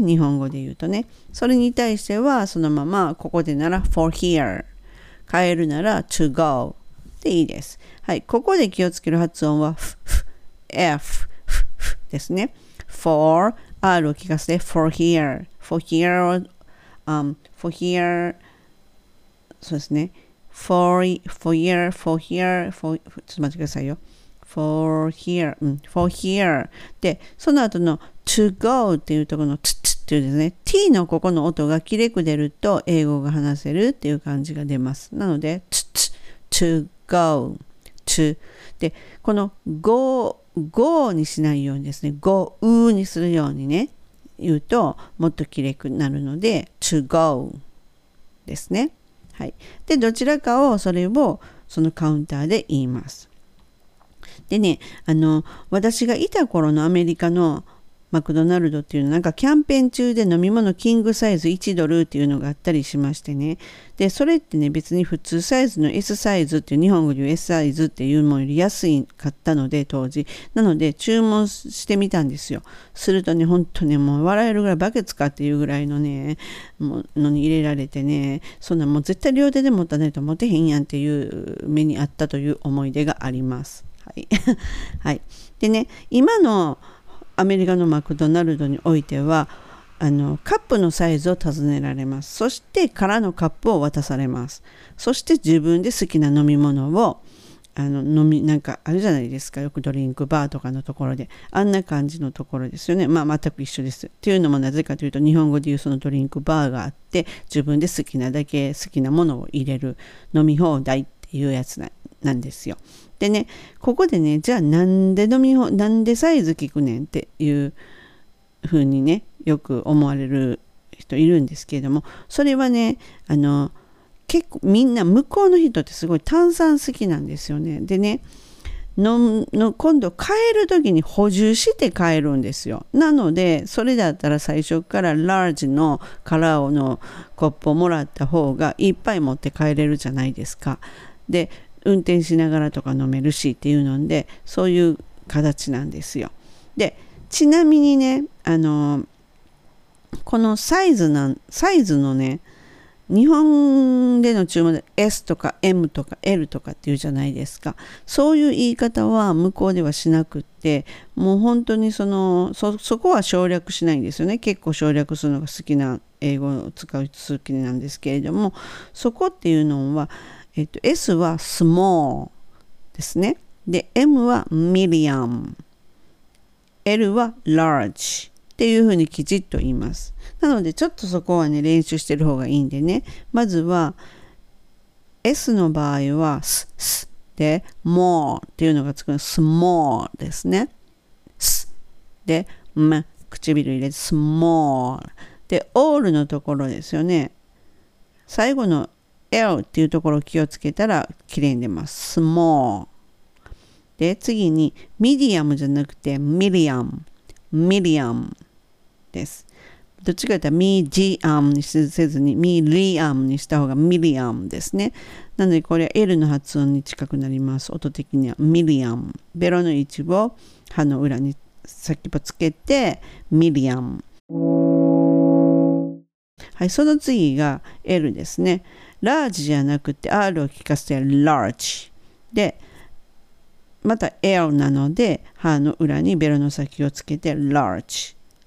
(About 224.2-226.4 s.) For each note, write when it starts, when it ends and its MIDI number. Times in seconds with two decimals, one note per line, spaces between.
224.30 225.95 52
224.30 225.95 61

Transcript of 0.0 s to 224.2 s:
日本語で言うとね。それに対してはそのままここでなら for here 帰るなら to go でいいです。はい。ここで気をつける発音は ff ですね。for r を聞かせて for here for here、um, for here そうですね。for, for here for here for ちょっと待ってくださいよ。for here、うん、for here で、その後の to go っていうところの t っていうですね、t のここの音がきれく出ると英語が話せるっていう感じが出ます。なので、t, to go, to で、この go, 5にしないようにですね、5うにするようにね、言うともっときれくなるので、to go ですね。はい。で、どちらかをそれをそのカウンターで言います。でねあの私がいた頃のアメリカの マクドナルドっていうのなんかキャンペーン中で飲み物キングサイズ1ドルっていうのがあったりしましてね。でそれってね別に普通サイズの S サイズっていう日本語で言う S サイズっていうものより安いかったので当時。なので注文してみたんですよ。するとねほんとねもう笑えるぐらいバケツかっていうぐらいのねものに入れられてねそんなもう絶対両手で持たないと持てへんやんっていう目にあったという思い出があります。はい、はい、でね今のアメリカのマクドナルドにおいてはあのカップのサイズを尋ねられます。そして空のカップを渡されます。そして自分で好きな飲み物をあの飲みなんかあるじゃないですか。よくドリンクバーとかのところで。あんな感じのところですよね。まあ全く一緒です。っていうのもなぜかというと日本語でいうそのドリンクバーがあって自分で好きなだけ好きなものを入れる飲み放題っていうやつなんなんですよでね、ここでね、じゃあなんで飲みほ、なんでサイズ聞くねんっていう風にね、よく思われる人いるんですけれども、それはね、あの、結構みんな向こうの人ってすごい炭酸好きなんですよね。でね、のの今度帰る時に補充して帰るんですよ。なのでそれだったら最初からラージのカラーのコップをもらった方がいっぱい持って帰れるじゃないですか。で運転しながらとか飲めるしっていうのでそういう形なんですよ。でちなみにねあのこのサイズなサイズのね 日本での注文で S とか M とか L とかっていうじゃないですかそういう言い方は向こうではしなくってもう本当にそのそこは省略しないんですよね結構省略するのが好きな英語を使う好きなんですけれども そこっていうのは えっと、S は small ですね。で、M は medium。L は large っていうふうにきちっと言います。なので、ちょっとそこはね、練習してる方がいいんでね。まずは、S の場合は、s, s で、more っていうのがつくの、small ですね。s で、m 唇入れて、small で、all のところですよね。最後の L っていうところを気をつけたら綺麗に出ます。small。で、次に medium じゃなくて medium。medium です。どっちかというとミジアムにせずにミリアムにした方がミリアムですね。なのでこれは L の発音に近くなります。音的にはミリアム。ベロの位置を歯の裏に先っぽつけてミリアム。